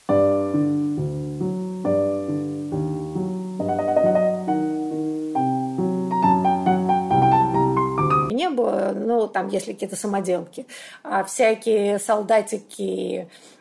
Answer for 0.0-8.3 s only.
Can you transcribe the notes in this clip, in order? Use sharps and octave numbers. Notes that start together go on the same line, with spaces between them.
G2 D5
D3
D2
F#3
G2 D5
D3
D#2
F#3
G2 D#5
F#5
D#5
F#5
D#5
F#3 F#5
D#5
D#3 F#5
D#3
C3 G5
F#3
A#5
F#2 A5
G5
F#3 F#5
G5
C2 G5
G5
A5
C2 A#5
C6
D2 D6
D#6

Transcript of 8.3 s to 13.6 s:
не было, ну, там, если какие-то самоделки, а всякие солдатики,